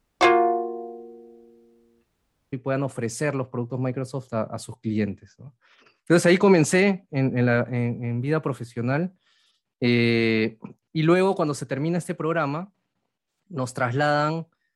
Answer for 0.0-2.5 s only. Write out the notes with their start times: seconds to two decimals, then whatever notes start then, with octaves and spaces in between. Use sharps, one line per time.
0.21 A#3 F4 F#4